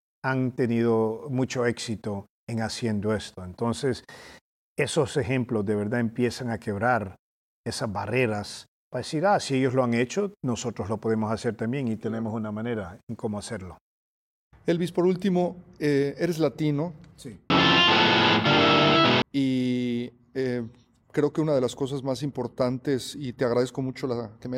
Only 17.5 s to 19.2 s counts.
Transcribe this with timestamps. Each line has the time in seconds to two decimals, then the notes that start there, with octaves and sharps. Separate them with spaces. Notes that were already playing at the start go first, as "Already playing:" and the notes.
Already playing: F2 C#3 E3
17.58 F4
17.88 A2 F3 G#3 B3
18.45 D3 G3 A#3 F4
18.61 E4
19.04 B2 G#3 B3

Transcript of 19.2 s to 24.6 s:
y eh, creo que una de las cosas más importantes, y te agradezco mucho la, que me